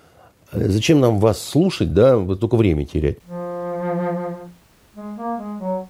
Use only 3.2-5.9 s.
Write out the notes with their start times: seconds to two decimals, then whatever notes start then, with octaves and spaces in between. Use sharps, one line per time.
3.26 F3
4.95 G#3
5.17 A#3
5.38 G#3
5.59 F#3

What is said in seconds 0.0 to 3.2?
Зачем нам вас слушать, да, вы только время терять.